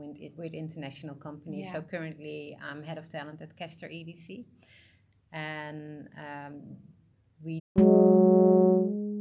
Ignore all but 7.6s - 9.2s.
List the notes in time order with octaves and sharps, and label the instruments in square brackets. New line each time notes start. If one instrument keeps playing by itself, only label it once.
[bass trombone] F#3 [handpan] G#3